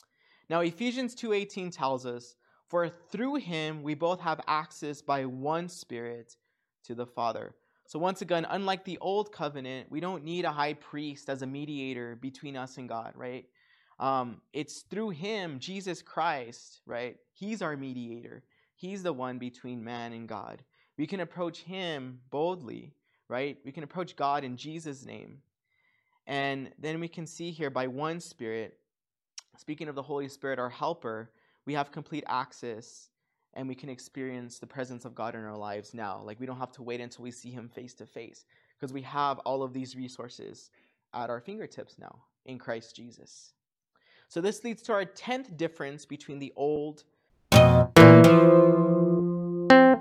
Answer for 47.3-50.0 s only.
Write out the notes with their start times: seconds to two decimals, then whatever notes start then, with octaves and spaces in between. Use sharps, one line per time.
47.52 F2 B2 D#5
47.97 A#2 E3 A#3
48.24 F3
49.70 C4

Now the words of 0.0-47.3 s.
Now Ephesians 2:18 tells us, "For through him we both have access by one spirit to the Father." So once again, unlike the old covenant, we don't need a high priest as a mediator between us and God, right? Um, it's through him, Jesus Christ, right? He's our mediator. He's the one between man and God. We can approach him boldly, right? We can approach God in Jesus' name. And then we can see here by one Spirit, speaking of the Holy Spirit, our helper, we have complete access and we can experience the presence of God in our lives now. Like we don't have to wait until we see Him face to face because we have all of these resources at our fingertips now in Christ Jesus. So this leads to our 10th difference between the old